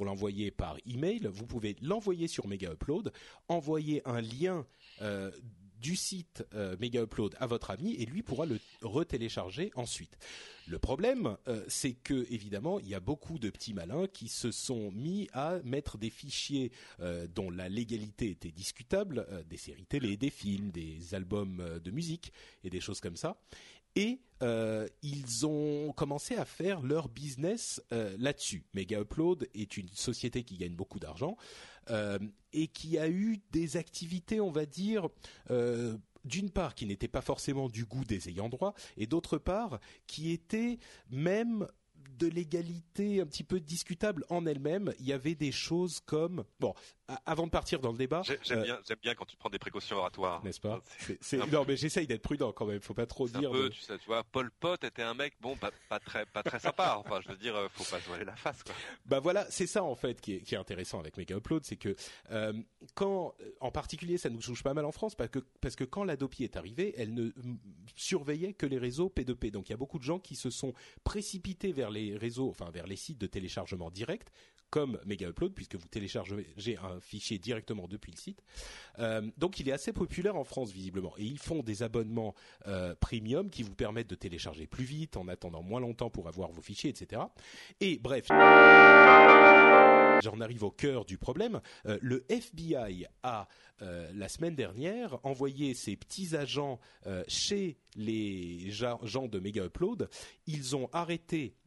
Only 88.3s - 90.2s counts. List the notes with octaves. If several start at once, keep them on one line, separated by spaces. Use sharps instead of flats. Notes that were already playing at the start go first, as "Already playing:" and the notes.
Already playing: D#2 D#3 A3 D4
A#4 D5
C5 D#5
A#4 D5
A#4 D5
A4 C5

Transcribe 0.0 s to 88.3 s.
l'envoyer par email, vous pouvez l'envoyer sur Mega Upload, envoyer un lien euh, du site euh, Mega Upload à votre ami et lui pourra le retélécharger ensuite. Le problème, euh, c'est que évidemment, il y a beaucoup de petits malins qui se sont mis à mettre des fichiers euh, dont la légalité était discutable, euh, des séries télé, des films, des albums euh, de musique et des choses comme ça. Et euh, ils ont commencé à faire leur business euh, là-dessus. Mega Upload est une société qui gagne beaucoup d'argent euh, et qui a eu des activités, on va dire, d'une part qui n'étaient pas forcément du goût des ayants droit, et d'autre part qui étaient même de l'égalité un petit peu discutable en elle-même. Il y avait des choses comme bon, avant de partir dans le débat, j'aime bien, j'aime bien quand tu prends des précautions oratoires, n'est-ce pas Non, mais j'essaye d'être prudent quand même. Faut pas trop dire. Un peu, tu sais, tu vois, Paul Pot était un mec bon, pas, pas très, pas très sympa. Enfin, je veux dire, faut pas se voiler la face, quoi. Bah voilà, c'est ça en fait qui est, qui est intéressant avec Mega Upload, c'est que euh, quand, en particulier, ça nous touche pas mal en France parce que parce que quand l'Adopi est arrivée, elle ne surveillait que les réseaux P2P. Donc il y a beaucoup de gens qui se sont précipités vers les réseaux, enfin vers les sites de téléchargement direct, comme Mega Upload, puisque vous téléchargez un fichier directement depuis le site. Euh, donc il est assez populaire en France visiblement, et ils font des abonnements euh, premium qui vous permettent de télécharger plus vite en attendant moins longtemps pour avoir vos fichiers, etc. Et bref,